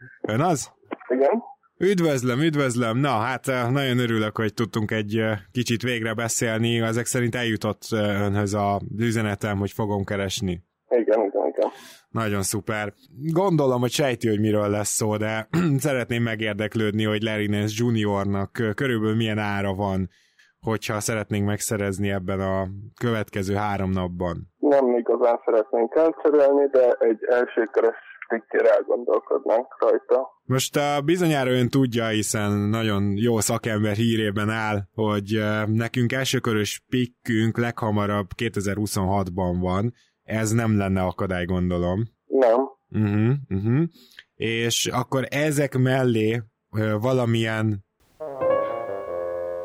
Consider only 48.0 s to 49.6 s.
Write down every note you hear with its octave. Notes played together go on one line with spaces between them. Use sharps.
D#3
C#3
C3
A#2 C5
G#2 C#5
A#2
G2
F2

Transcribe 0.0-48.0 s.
Ön az? Igen. Üdvözlöm, üdvözlöm. Na, hát eh, nagyon örülök, hogy tudtunk egy eh, kicsit végre beszélni. Ezek szerint eljutott eh, önhöz a üzenetem, hogy fogom keresni. Igen, igen, igen. Nagyon szuper. Gondolom, hogy sejti, hogy miről lesz szó, de szeretném megérdeklődni, hogy Larry Nance Juniornak körülbelül milyen ára van, hogyha szeretnénk megszerezni ebben a következő három napban. Nem igazán szeretnénk elcserélni, de egy elsőkörös pikkére elgondolkodnánk rajta. Most uh, bizonyára ön tudja, hiszen nagyon jó szakember hírében áll, hogy uh, nekünk elsőkörös pikkünk leghamarabb 2026-ban van. Ez nem lenne akadály, gondolom. Nem. Uh-huh, uh-huh. És akkor ezek mellé uh, valamilyen